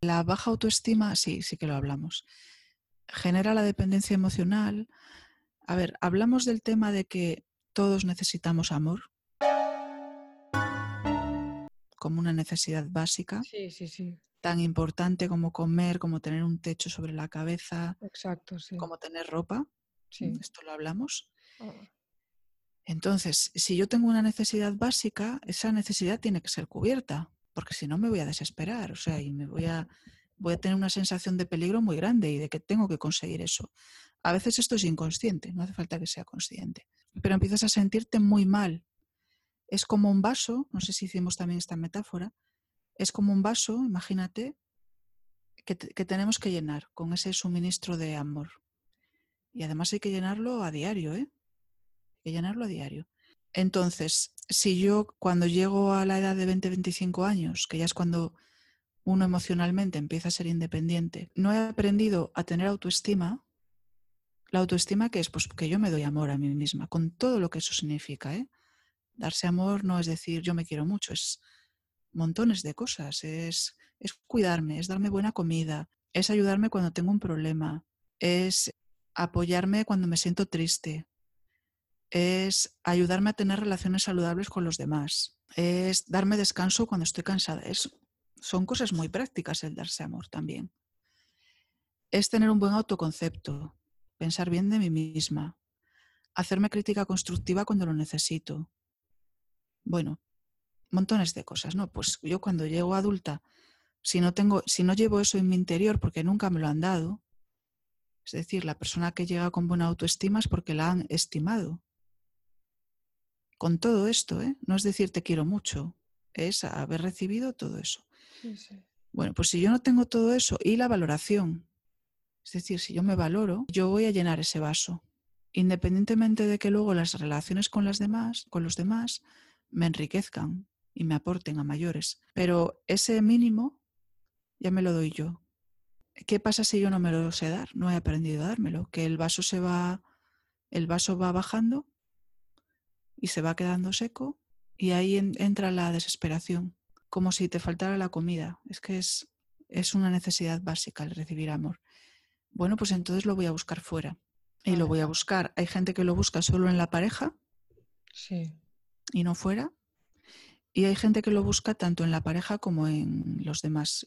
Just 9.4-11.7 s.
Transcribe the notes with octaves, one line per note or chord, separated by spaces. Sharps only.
C#4 D5 D#5 F#5 G#5 A5
G#2 C#4 B5 C#6 F#6 A6
C#2 D4 E5 A#5